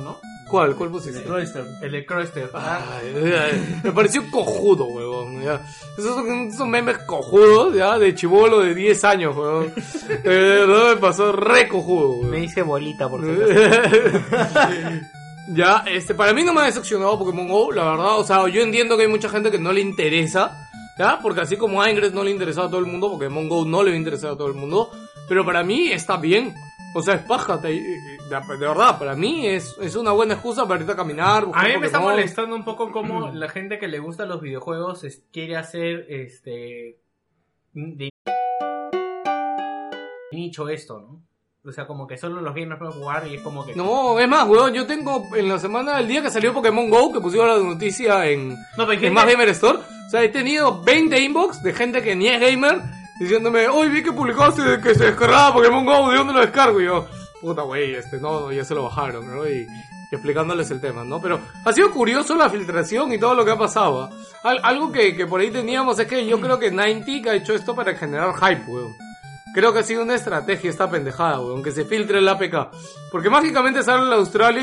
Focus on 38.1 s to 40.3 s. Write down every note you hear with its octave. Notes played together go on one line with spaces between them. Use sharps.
B4 F#5
D4
F#4 F5
D4 G5
G#4
B4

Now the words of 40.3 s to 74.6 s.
nicho esto, ¿no? O sea, como que solo los gamers pueden jugar y es como que... No, es más, weón, yo tengo en la semana, el día que salió Pokémon GO, que pusieron la noticia en, No, en Más Gamer Store, o sea, he tenido 20 inbox de gente que ni es gamer, diciéndome, hoy vi que publicaste que se descargaba Pokémon GO, ¿de dónde lo descargo? Y yo, puta wey, este, no, ya se lo bajaron, ¿no? Y, y explicándoles el tema, ¿no? Pero ha sido curioso la filtración y todo lo que ha pasado. ¿ah? Al- algo que, que por ahí teníamos es que yo creo que Niantic ha hecho esto para generar hype, weón. Creo que ha sido una estrategia esta pendejada, weón, que se filtre el APK. Porque mágicamente sale la Australia